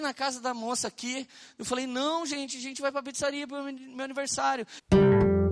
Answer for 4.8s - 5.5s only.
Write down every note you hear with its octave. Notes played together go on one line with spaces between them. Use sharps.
D3 G3
C3
A2
F2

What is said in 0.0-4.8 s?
na casa da moça aqui. Eu falei, não, gente, a gente vai para a pizzaria para meu aniversário.